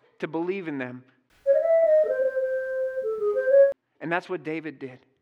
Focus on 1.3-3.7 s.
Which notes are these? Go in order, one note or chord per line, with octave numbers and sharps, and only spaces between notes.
C#5
D#5
E5
D#5
A4
C5
C#5
C5
C5
A4
G#4
C5
C#5